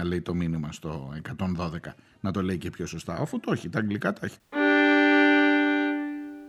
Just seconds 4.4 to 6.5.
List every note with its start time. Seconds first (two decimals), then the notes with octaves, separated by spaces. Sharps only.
4.55 D4 G4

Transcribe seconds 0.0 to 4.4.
λέει το μήνυμα στο 112, να το λέει και πιο σωστά, αφού το έχει, τα αγγλικά τα έχει